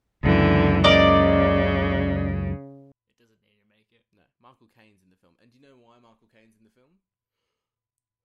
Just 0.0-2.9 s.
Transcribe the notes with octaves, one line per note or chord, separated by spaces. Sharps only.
C#2 F#2 D3 E3
C#3 A#4 D5 D#5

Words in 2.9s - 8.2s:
It doesn't need to make it. No, Michael Caine's in the film. And do you know why Michael Caine's in the film?